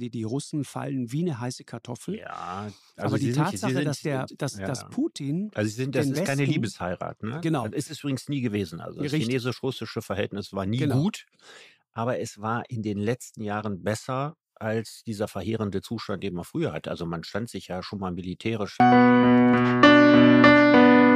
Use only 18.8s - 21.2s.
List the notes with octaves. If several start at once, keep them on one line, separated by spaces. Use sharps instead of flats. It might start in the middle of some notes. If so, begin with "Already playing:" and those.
Already playing: B2 F#5
B3
B2
B2
D4
B2
D4
B3